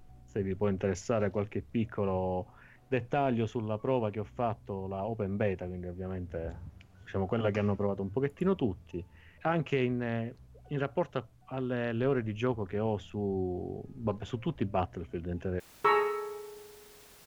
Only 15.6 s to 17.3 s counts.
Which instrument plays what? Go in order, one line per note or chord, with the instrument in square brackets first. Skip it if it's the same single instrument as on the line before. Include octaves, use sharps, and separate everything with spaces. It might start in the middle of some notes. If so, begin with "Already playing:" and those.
[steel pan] G#4 A4 A#5 C#6 E6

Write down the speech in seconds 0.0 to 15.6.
se vi può interessare qualche piccolo dettaglio sulla prova che ho fatto, la open beta, quindi ovviamente diciamo quella che hanno provato un pochettino tutti, anche in, in rapporto alle ore di gioco che ho su, vabbè, su tutti i Battlefield in,